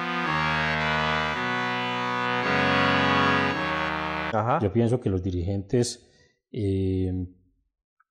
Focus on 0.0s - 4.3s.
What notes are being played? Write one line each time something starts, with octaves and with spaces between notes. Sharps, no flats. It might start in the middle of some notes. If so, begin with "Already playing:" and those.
Already playing: F3 B3
D#2 D#3 A#3 C#5
B4
B2 F#3 B3
F#2 C#3 G#3 B3 C#5
D#2 D#3 F#3